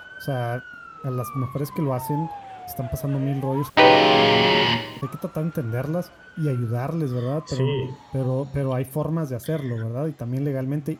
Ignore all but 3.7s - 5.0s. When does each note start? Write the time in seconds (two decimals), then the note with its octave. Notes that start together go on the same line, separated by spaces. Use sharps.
3.77 D#2 A#2 C#3 F#3 D#4 G4 B4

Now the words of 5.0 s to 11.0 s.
Hay que tratar de entenderlas y ayudarles, ¿verdad? Pero, sí. pero, pero hay formas de hacerlo, ¿verdad? Y también legalmente.